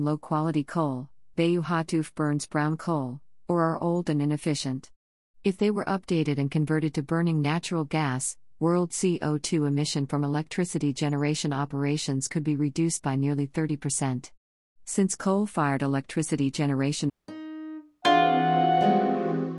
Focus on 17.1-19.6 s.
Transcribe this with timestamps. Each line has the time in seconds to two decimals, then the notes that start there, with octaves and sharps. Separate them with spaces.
17.28 D#4
18.05 E3 C4 D4 F4 F#4 G#4 D#5 F#5
18.81 G3 G#3 B3